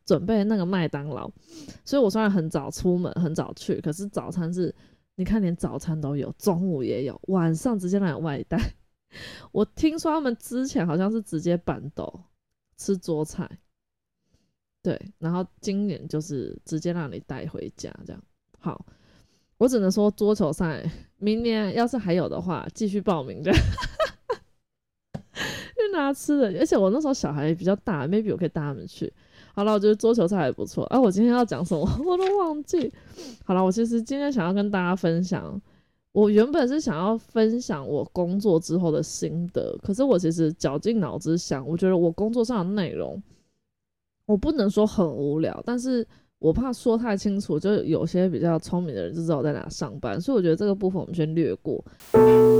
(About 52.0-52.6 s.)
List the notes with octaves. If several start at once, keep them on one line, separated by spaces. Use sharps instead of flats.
B2 A4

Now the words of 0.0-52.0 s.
准备那个麦当劳，所以我虽然很早出门，很早去，可是早餐是，你看连早餐都有，中午也有，晚上直接来外带。我听说他们之前好像是直接板豆吃桌菜，对，然后今年就是直接让你带回家这样。好，我只能说桌球赛明年要是还有的话，继续报名的。拿吃的，而且我那时候小孩比较大，maybe 我可以带他们去。好了，我觉得桌球赛还不错。哎，我今天要讲什么 我都忘记。好了，我其实今天想要跟大家分享，我原本是想要分享我工作之后的心得，可是我其实绞尽脑汁想，我觉得我工作上的内容，我不能说很无聊，但是我怕说太清楚，就有些比较聪明的人就知道我在哪上班，所以我觉得这个部分我们先略过，